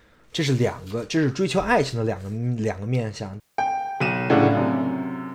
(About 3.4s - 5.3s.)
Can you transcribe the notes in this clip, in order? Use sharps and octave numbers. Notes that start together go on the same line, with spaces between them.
G5
B1 D#7 E7
F1 A2 C#3 D4 F#5
F#2 C3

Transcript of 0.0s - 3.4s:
这是两个，这是追求爱情的两个两个面相。